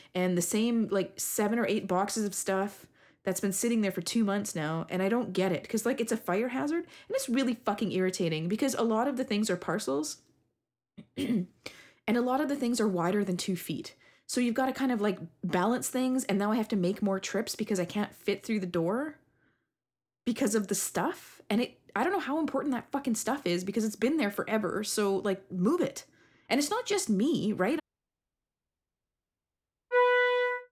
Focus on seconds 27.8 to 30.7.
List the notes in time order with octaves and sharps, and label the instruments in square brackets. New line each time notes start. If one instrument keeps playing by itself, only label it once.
[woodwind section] B4